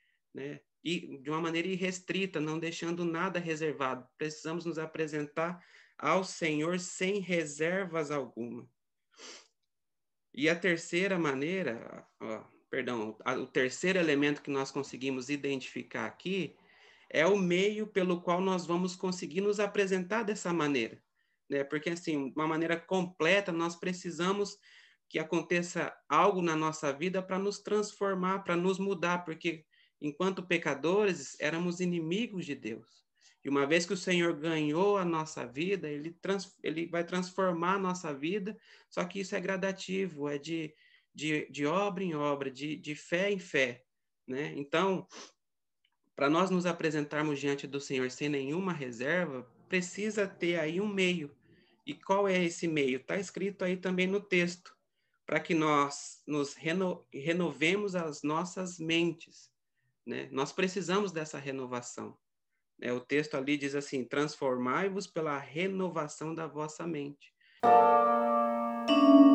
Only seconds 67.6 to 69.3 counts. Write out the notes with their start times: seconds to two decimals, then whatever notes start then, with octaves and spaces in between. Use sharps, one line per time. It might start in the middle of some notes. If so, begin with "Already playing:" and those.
67.63 A#3 A4 D5
68.88 C#4 D4 E5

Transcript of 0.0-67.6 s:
né? E de uma maneira irrestrita, não deixando nada reservado. Precisamos nos apresentar ao Senhor sem reservas alguma. E a terceira maneira, ó, perdão, a, o terceiro elemento que nós conseguimos identificar aqui é o meio pelo qual nós vamos conseguir nos apresentar dessa maneira, né? Porque assim, uma maneira completa, nós precisamos que aconteça algo na nossa vida para nos transformar, para nos mudar, porque enquanto pecadores éramos inimigos de Deus. E uma vez que o Senhor ganhou a nossa vida, ele, trans, ele vai transformar a nossa vida, só que isso é gradativo, é de, de, de obra em obra, de, de fé em fé. Né? Então, para nós nos apresentarmos diante do Senhor sem nenhuma reserva, precisa ter aí um meio. E qual é esse meio? Está escrito aí também no texto, para que nós nos reno, renovemos as nossas mentes. Né? Nós precisamos dessa renovação. É, o texto ali diz assim: transformai-vos pela renovação da vossa mente.